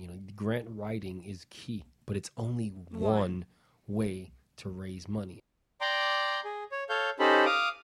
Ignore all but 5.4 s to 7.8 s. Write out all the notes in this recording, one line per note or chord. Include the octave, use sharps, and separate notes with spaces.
D5 G5 A#5 C6 D6
G#4
C#5
A4 C#5 F5 G6
C#4 D#4 G4 A4 C5 B5
F5 D6 D#6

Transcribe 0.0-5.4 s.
You know, grant writing is key, but it's only one, way to raise money.